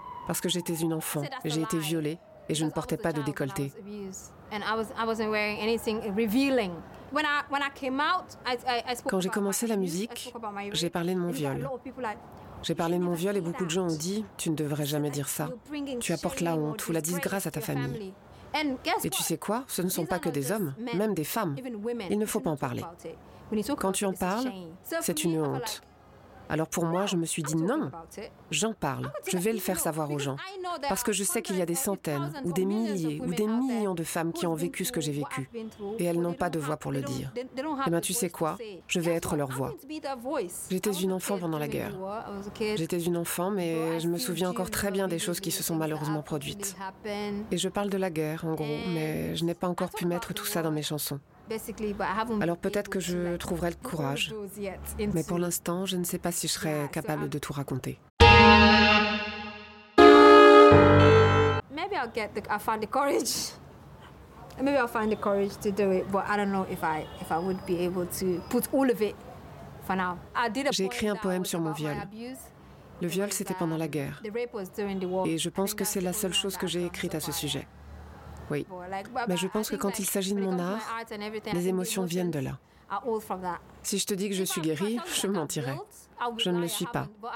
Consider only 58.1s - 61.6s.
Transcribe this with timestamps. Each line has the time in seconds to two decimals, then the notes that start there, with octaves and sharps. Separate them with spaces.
58.21 E2 A#2 G#3 A#4 G#5
58.39 A3
59.98 D4 F4 G#4
60.71 G1
60.99 A4